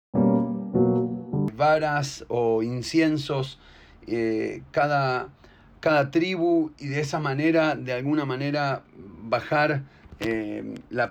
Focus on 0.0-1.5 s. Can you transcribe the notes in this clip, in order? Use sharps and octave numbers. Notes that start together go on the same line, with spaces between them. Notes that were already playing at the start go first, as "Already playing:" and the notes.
B2 G3 A#3 C#4
B2 F#3 A#3
D3 G3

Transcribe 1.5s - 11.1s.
varas o inciensos cada, cada tribu y de esa manera, de alguna manera, bajar la